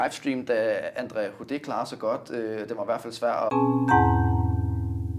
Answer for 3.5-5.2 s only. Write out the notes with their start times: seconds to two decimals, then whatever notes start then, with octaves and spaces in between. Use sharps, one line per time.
3.51 B2 C4 C#4 G#4 G#5 A5
3.88 E2 G#2 F#5 A5 A#5 G6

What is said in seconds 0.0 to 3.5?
en livestream, da André Houdet klarede sig godt. Øh, det var i hvert fald svært